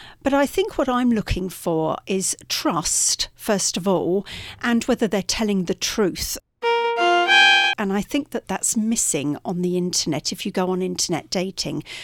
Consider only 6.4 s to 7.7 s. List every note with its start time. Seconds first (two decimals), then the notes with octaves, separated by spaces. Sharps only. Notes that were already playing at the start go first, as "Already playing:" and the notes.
6.63 A#4
6.97 F4 F5
7.28 G5 G#5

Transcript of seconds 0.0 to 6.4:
But I think what I'm looking for is trust, first of all, and whether they're telling the truth.